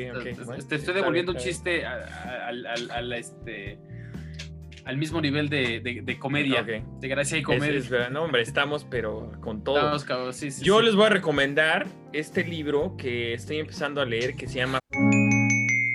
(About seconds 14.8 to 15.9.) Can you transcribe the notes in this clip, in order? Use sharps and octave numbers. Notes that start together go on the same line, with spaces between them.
A#2 G#3 C#4 C#7
D#7
C#7
C#7
C7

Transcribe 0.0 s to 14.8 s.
ok. Te, estoy devolviendo un chiste al, este al mismo nivel de, comedia, de gracia y comedia. no, hombre, estamos, pero con todo. Yo les voy a recomendar este libro que estoy empezando a leer, que se llama